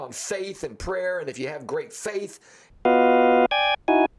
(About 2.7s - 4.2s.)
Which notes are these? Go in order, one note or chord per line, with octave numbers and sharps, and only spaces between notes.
B3 F4 F#4 B4 D#5 F5
D5 G5 G#5 G#6
D#4 E4 F#4 G#5